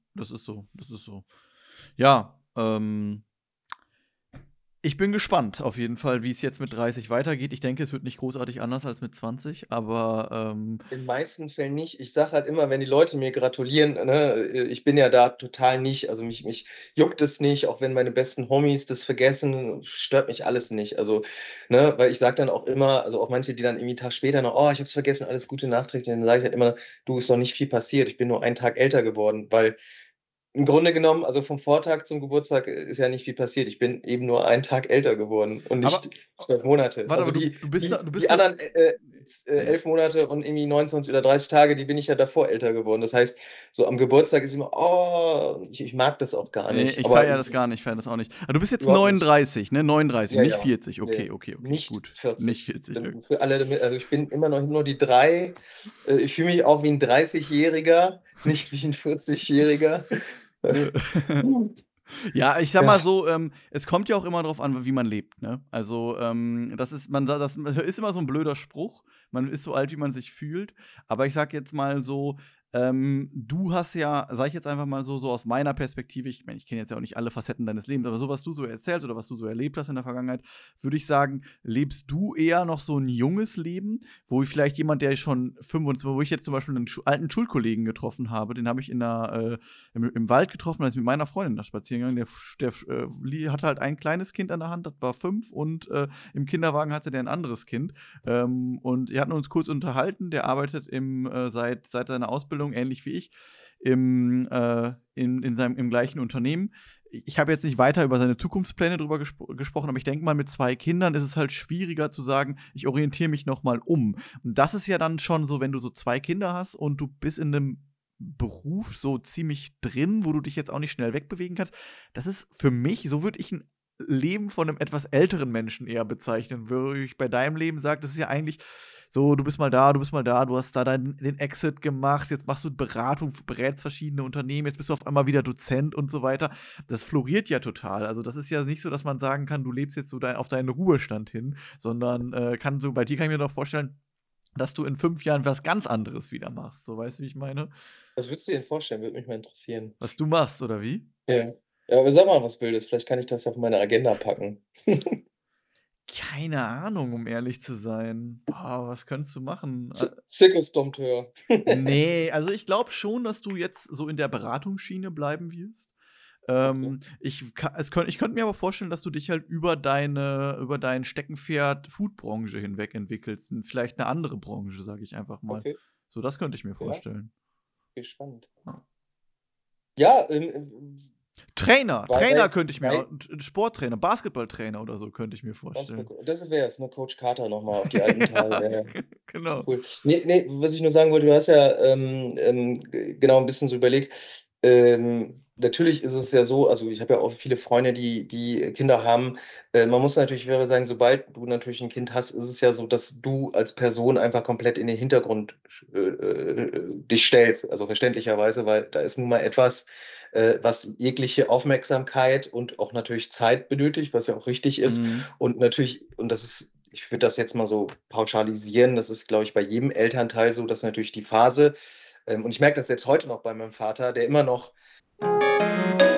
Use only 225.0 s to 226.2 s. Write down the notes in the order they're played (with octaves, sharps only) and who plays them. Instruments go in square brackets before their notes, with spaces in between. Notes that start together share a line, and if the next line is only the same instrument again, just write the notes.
[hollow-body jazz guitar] C#2 F3 [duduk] G#4
[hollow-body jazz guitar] C4 [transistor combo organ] C#5 D5
[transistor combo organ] F3 G#3 [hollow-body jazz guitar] A4 D#5
[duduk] F#3
[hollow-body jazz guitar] B3 D#4 E4 [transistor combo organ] G#4 [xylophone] C#5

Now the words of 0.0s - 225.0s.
Das ist so, das ist so. Ja, ähm, ich bin gespannt auf jeden Fall, wie es jetzt mit 30 weitergeht. Ich denke, es wird nicht großartig anders als mit 20, aber ähm In den meisten Fällen nicht. Ich sage halt immer, wenn die Leute mir gratulieren, ne, ich bin ja da total nicht, also mich, mich juckt es nicht, auch wenn meine besten Homies das vergessen, stört mich alles nicht. Also, ne, weil ich sage dann auch immer, also auch manche, die dann irgendwie einen Tag später noch, oh, ich habe es vergessen, alles Gute nachträglich, dann sage ich halt immer, du, ist noch nicht viel passiert, ich bin nur einen Tag älter geworden, weil im Grunde genommen, also vom Vortag zum Geburtstag ist ja nicht viel passiert. Ich bin eben nur einen Tag älter geworden und nicht aber, zwölf Monate. Warte, also die, du, bist die, da, du bist die anderen äh, äh, elf Monate und irgendwie 29 oder 30 Tage, die bin ich ja davor älter geworden. Das heißt, so am Geburtstag ist immer, oh, ich, ich mag das auch gar nicht. Nee, ich feiere das gar nicht, ich feiere das auch nicht. Aber du bist jetzt 39, ne? 39, ja, nicht ja. 40. Okay, nee, okay, okay. Nicht gut. 40. Nicht 40. Okay. Für alle, also ich bin immer noch nur die drei. Äh, ich fühle mich auch wie ein 30-Jähriger, nicht wie ein 40-Jähriger. Ja, ich sag mal so, ähm, es kommt ja auch immer darauf an, wie man lebt. Ne? Also ähm, das ist, man das ist immer so ein blöder Spruch. Man ist so alt, wie man sich fühlt. Aber ich sag jetzt mal so, ähm, du hast ja, sag ich jetzt einfach mal so, so aus meiner Perspektive, ich meine, ich kenne jetzt ja auch nicht alle Facetten deines Lebens, aber so, was du so erzählst oder was du so erlebt hast in der Vergangenheit, würde ich sagen, lebst du eher noch so ein junges Leben, wo vielleicht jemand, der schon 25, wo ich jetzt zum Beispiel einen alten Schulkollegen getroffen habe, den habe ich in der, äh, im, im, Wald getroffen, als ich mit meiner Freundin da spazieren gegangen, der, der äh, hatte halt ein kleines Kind an der Hand, das war fünf und äh, im Kinderwagen hatte der ein anderes Kind. Ähm, und wir hatten uns kurz unterhalten, der arbeitet im, äh, seit, seit seiner Ausbildung Ausbildung, ähnlich wie ich, im, äh, in, in seinem, im gleichen Unternehmen. Ich habe jetzt nicht weiter über seine Zukunftspläne drüber gespro gesprochen, aber ich denke mal, mit zwei Kindern ist es halt schwieriger zu sagen, ich orientiere mich noch mal um. Und das ist ja dann schon so, wenn du so zwei Kinder hast und du bist in einem Beruf so ziemlich drin, wo du dich jetzt auch nicht schnell wegbewegen kannst. Das ist für mich, so würde ich ein Leben von einem etwas älteren Menschen eher bezeichnen, würde ich bei deinem Leben sagen, das ist ja eigentlich so, du bist mal da, du bist mal da, du hast da deinen, den Exit gemacht, jetzt machst du Beratung, berätst verschiedene Unternehmen, jetzt bist du auf einmal wieder Dozent und so weiter. Das floriert ja total. Also, das ist ja nicht so, dass man sagen kann, du lebst jetzt so dein, auf deinen Ruhestand hin, sondern äh, kann so, bei dir kann ich mir doch vorstellen, dass du in fünf Jahren was ganz anderes wieder machst. So, weißt du, wie ich meine? Was würdest du dir vorstellen? Würde mich mal interessieren. Was du machst, oder wie? Ja. Ja, aber sag mal was Bildes. Vielleicht kann ich das auf meine Agenda packen. Keine Ahnung, um ehrlich zu sein. Boah, was könntest du machen? Zirkusdompteur. nee, also ich glaube schon, dass du jetzt so in der Beratungsschiene bleiben wirst. Ähm, okay. ich, es könnt, ich könnte mir aber vorstellen, dass du dich halt über deine, über dein Steckenpferd Foodbranche hinweg entwickelst. Vielleicht eine andere Branche, sage ich einfach mal. Okay. So, das könnte ich mir vorstellen. Ja. Spannend. Ja, ja ähm, Trainer, weil, Trainer könnte ich mir, Sporttrainer, Basketballtrainer oder so könnte ich mir vorstellen. Das wäre es, ne? Coach Carter nochmal auf die alten Tage. ja. genau. Cool. Nee, nee, was ich nur sagen wollte, du hast ja ähm, ähm, genau ein bisschen so überlegt, ähm, natürlich ist es ja so, also ich habe ja auch viele Freunde, die, die Kinder haben. Äh, man muss natürlich wäre sagen, sobald du natürlich ein Kind hast, ist es ja so, dass du als Person einfach komplett in den Hintergrund äh, äh dich stellst. Also verständlicherweise, weil da ist nun mal etwas, äh, was jegliche Aufmerksamkeit und auch natürlich Zeit benötigt, was ja auch richtig ist. Mhm. Und natürlich, und das ist, ich würde das jetzt mal so pauschalisieren, das ist, glaube ich, bei jedem Elternteil so, dass natürlich die Phase, ähm, und ich merke das selbst heute noch bei meinem Vater, der immer noch